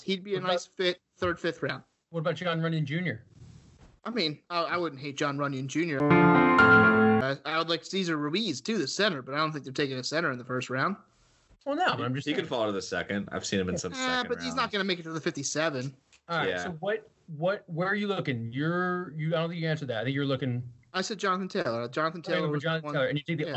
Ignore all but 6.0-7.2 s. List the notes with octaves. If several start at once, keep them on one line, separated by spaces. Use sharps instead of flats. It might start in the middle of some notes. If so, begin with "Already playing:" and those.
Already playing: D3
F3
C4
A2 F6
A2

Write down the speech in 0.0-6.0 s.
He'd be a What nice fit third, fifth round. What about Jon Runyan Jr.? I mean, I, I wouldn't hate Jon Runyan Jr.